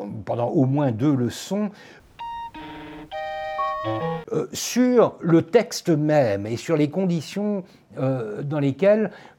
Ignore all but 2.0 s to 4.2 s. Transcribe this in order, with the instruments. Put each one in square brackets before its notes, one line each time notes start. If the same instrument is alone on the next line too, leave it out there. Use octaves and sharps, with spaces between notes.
[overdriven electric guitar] A#5
D3 D#4
[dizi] D#5 [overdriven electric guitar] G5
[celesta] C#6
[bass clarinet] A2 [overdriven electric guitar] E4 C#5
[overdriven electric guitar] D#2 A#4 [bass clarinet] E3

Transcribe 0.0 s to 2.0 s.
pendant au moins deux leçons